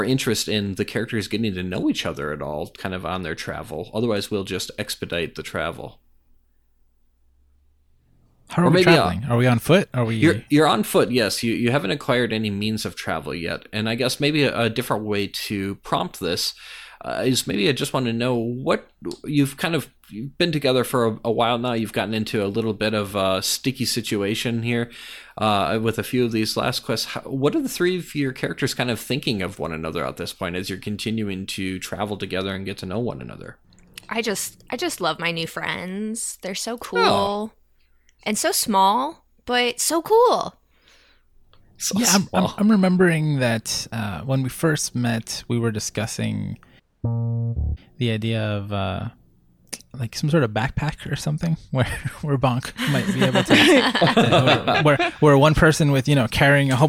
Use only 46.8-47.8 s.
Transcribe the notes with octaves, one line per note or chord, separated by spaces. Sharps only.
A#2
D1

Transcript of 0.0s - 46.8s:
interest in the characters getting to know each other at all, kind of on their travel. Otherwise, we'll just expedite the travel. How are or we uh, traveling? are we on foot? Are we? You're you're on foot, yes. You you haven't acquired any means of travel yet, and I guess maybe a, a different way to prompt this uh, is maybe I just want to know what you've kind of you've been together for a, a while now. You've gotten into a little bit of a sticky situation here uh, with a few of these last quests. How, what are the three of your characters kind of thinking of one another at this point as you're continuing to travel together and get to know one another? I just I just love my new friends. They're so cool. Oh. And so small, but so cool. So yeah, I'm, I'm. I'm remembering that uh, when we first met, we were discussing